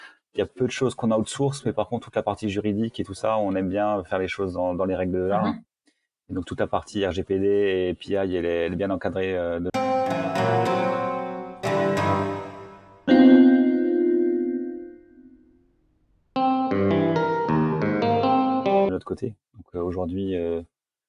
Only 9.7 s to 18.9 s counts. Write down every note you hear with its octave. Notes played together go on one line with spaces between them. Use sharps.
C4
F#2 E3
A#2 E3 F#3
F#3 C4
D3 E3 G3
G2 E3 D#4
B3 C4 D#4 F4
C4
G2
E3
A#4
D#2
G#2
A#3
C4
G3